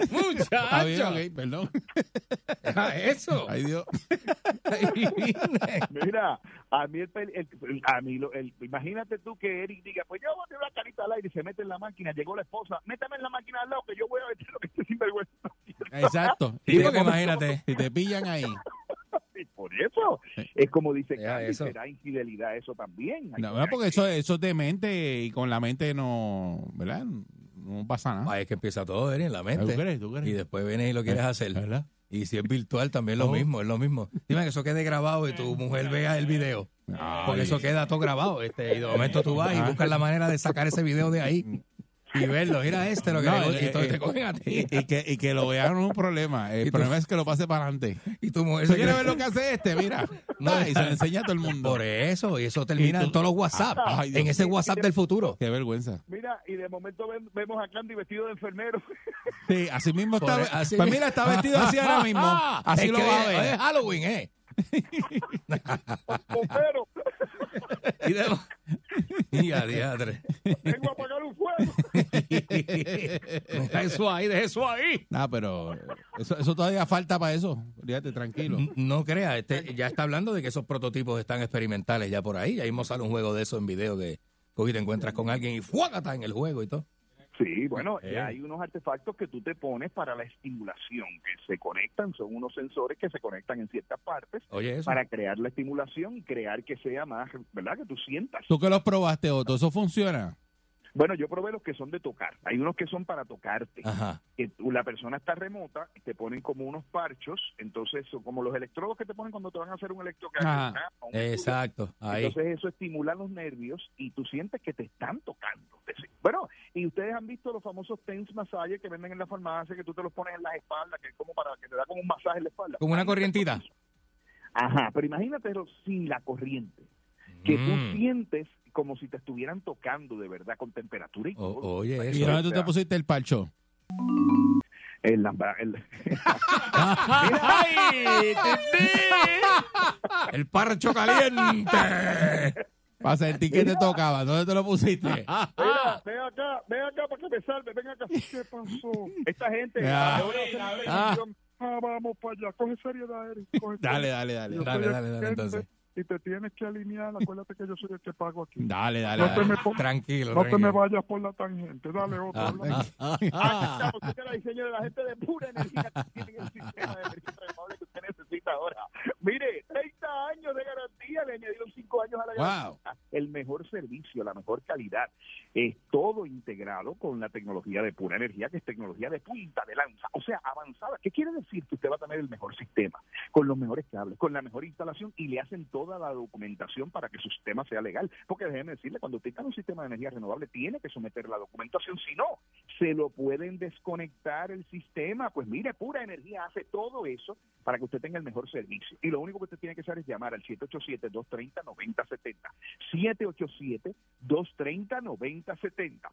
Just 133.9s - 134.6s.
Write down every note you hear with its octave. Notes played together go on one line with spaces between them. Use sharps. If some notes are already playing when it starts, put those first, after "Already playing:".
Already playing: F#3
B3
D4
G#2 C#4
B3
C#4